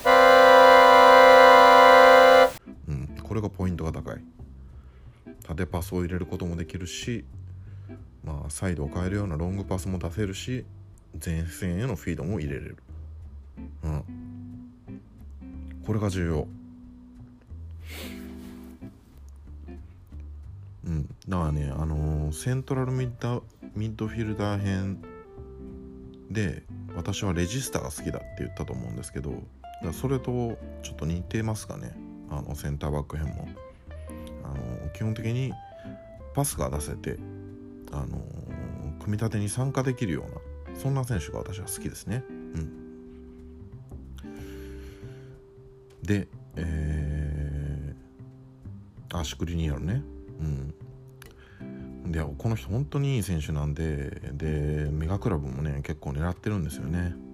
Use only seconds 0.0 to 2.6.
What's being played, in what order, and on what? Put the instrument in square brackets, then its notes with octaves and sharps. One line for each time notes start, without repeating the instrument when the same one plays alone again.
[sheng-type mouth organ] C4 B4 C5 D5 F5 B5